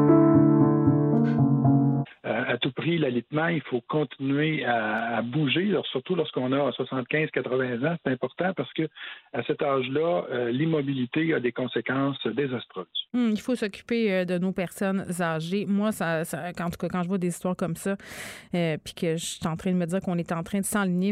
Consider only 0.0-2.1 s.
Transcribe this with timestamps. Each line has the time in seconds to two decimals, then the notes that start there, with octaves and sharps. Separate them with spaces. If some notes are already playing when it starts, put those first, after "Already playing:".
Already playing: D3 A3
0.08 E4
0.34 D3
0.61 D3
0.86 D3
1.13 A#3
1.38 C#3
1.64 C#3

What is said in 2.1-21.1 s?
euh, à tout prix l'alitement. Il faut continuer à, bouger, surtout lorsqu'on a 75-80 ans. C'est important parce que à cet âge-là, euh, l'immobilité a des conséquences désastreuses. Hum, il faut s'occuper euh, de nos personnes âgées. Moi, ça, en tout cas, quand je vois des histoires comme ça, puis que je suis en train de me dire qu'on est en train de s'enligner